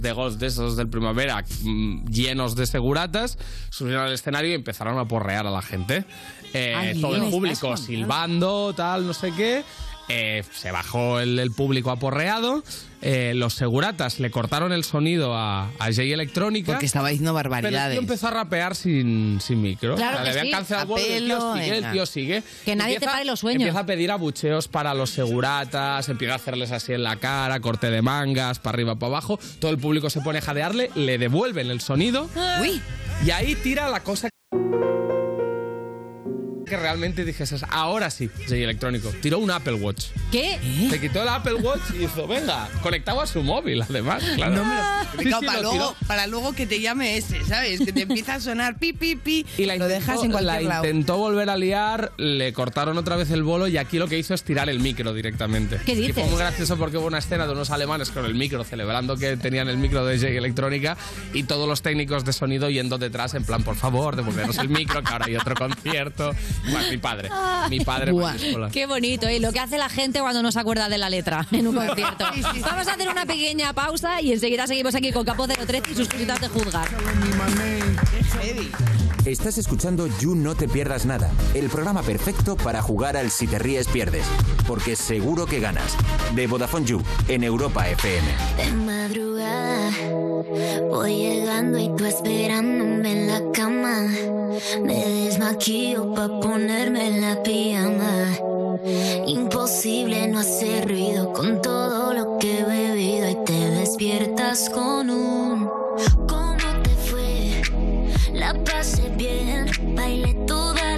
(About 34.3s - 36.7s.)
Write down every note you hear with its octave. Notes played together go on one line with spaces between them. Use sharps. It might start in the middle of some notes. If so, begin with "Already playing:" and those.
A#2 F3 A#3 F#4
A#4
C5
C5
A#4
C3 F#3 A#3